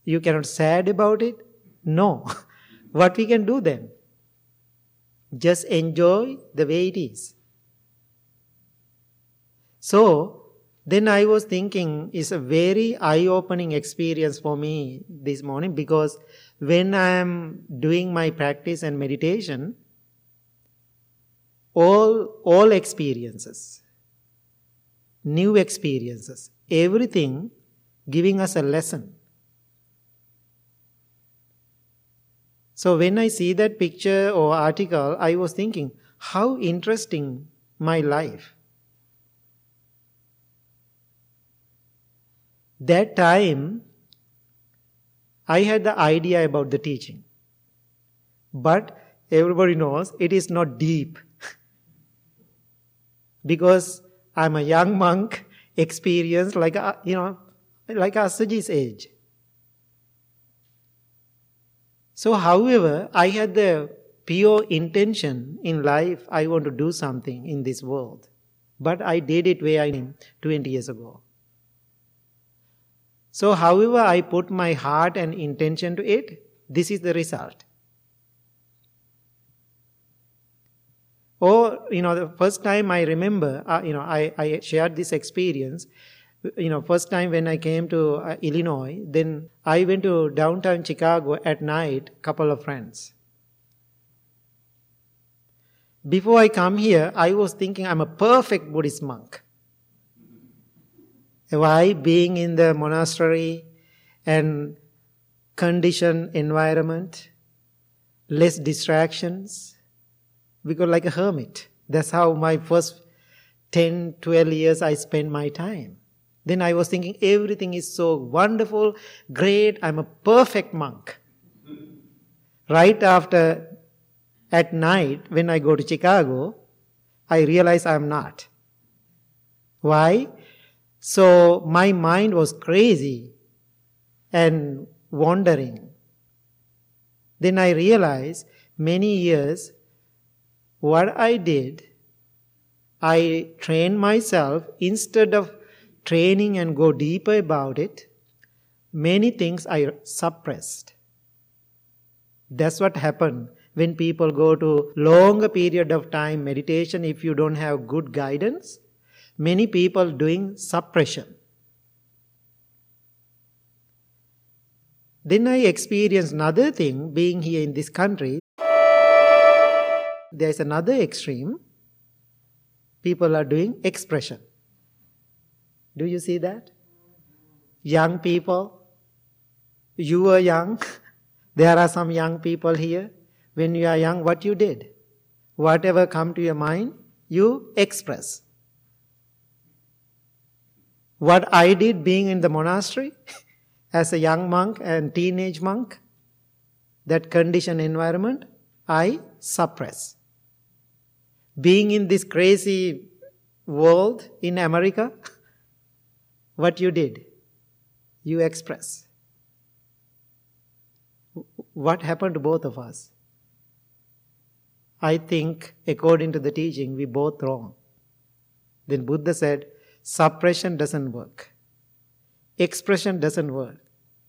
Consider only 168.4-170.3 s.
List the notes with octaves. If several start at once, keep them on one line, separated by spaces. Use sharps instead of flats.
D5 E5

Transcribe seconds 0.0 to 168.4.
You cannot sad about it? No. what we can do then? Just enjoy the way it is. So, then I was thinking it's a very eye-opening experience for me this morning because when I am doing my practice and meditation, all, all experiences, new experiences, everything giving us a lesson. So when I see that picture or article, I was thinking, how interesting my life. That time, I had the idea about the teaching. But everybody knows it is not deep. because I'm a young monk, experienced like, a, you know, like Asaji's age. So, however, I had the pure intention in life, I want to do something in this world. But I did it where I am 20 years ago. So, however, I put my heart and intention to it, this is the result. Or, you know, the first time I remember, uh, you know, I, I shared this experience. You know, first time when I came to uh, Illinois, then I went to downtown Chicago at night, couple of friends. Before I come here, I was thinking I'm a perfect Buddhist monk. Why? Being in the monastery and conditioned environment, less distractions, because like a hermit. That's how my first 10, 12 years I spent my time. Then I was thinking everything is so wonderful, great, I'm a perfect monk. Right after, at night, when I go to Chicago, I realize I'm not. Why? So my mind was crazy and wandering. Then I realized many years what I did, I trained myself instead of training and go deeper about it, many things I suppressed. That's what happened when people go to longer period of time meditation if you don't have good guidance many people doing suppression. Then I experienced another thing being here in this country.